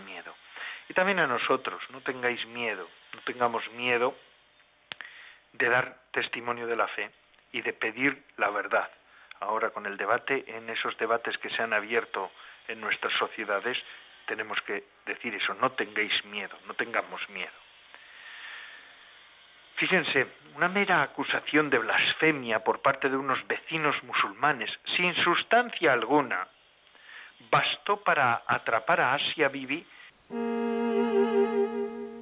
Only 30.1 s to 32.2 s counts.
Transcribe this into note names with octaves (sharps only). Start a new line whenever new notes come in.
A#3 G#4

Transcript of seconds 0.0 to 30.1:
miedo. Y también a nosotros, no tengáis miedo, no tengamos miedo de dar testimonio de la fe y de pedir la verdad. Ahora con el debate, en esos debates que se han abierto en nuestras sociedades, tenemos que decir eso, no tengáis miedo, no tengamos miedo. Fíjense, una mera acusación de blasfemia por parte de unos vecinos musulmanes, sin sustancia alguna, bastó para atrapar a Asia Bibi